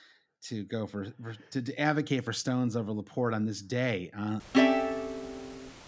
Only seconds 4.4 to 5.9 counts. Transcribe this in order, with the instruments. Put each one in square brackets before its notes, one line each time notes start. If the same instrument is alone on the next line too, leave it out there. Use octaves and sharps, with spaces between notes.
[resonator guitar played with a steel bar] C4 C#4 G4 A4 D5 E5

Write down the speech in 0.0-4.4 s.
to go for, for to, to advocate for Stones over Laporte on this day on